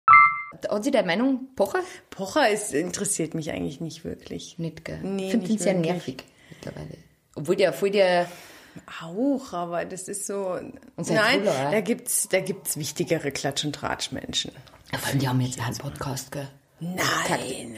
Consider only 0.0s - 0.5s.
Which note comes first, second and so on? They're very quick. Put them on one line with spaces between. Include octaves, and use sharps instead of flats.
E6 D6 C7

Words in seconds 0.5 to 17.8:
hat sie deine Meinung Pocher? Pocher ist, interessiert mich eigentlich nicht wirklich. Nicht, gell? Nee, ich finde ihn sehr nervig mittlerweile. Obwohl der voll der, Auch, aber das ist so. Und Nein, Truller, ja. da gibt's, da gibt's wichtigere Klatsch- und Tratschmenschen. vor allem die haben jetzt einen Podcast, gell? Nein.